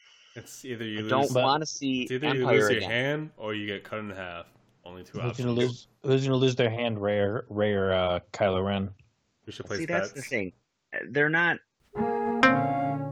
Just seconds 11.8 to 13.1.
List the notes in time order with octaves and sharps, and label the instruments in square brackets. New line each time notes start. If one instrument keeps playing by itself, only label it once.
[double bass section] A#3 [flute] G#4
[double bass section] A#2 D3 C#4 [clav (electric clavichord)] C4 [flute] F5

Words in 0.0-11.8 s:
it's either you I lose, don't want to see it's either Empire you lose your again. hand or you get cut in half. Only two Who's options. gonna lose? Who's gonna lose their hand? Rey or, Rey or uh, Kylo Ren? We should place See, that's the thing. They're not.